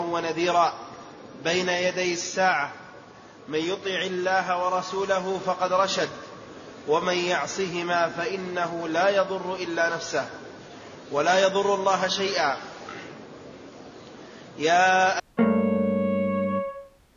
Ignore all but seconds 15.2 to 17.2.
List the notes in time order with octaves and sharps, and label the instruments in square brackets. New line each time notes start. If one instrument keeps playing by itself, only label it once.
[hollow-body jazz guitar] G2 A3 A#3 [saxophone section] C#5